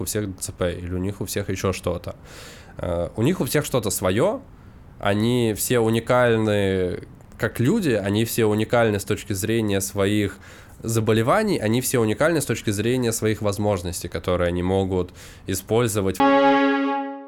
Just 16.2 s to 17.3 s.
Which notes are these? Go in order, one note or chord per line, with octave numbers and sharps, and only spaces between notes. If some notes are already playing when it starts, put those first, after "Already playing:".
Already playing: C#4 G#4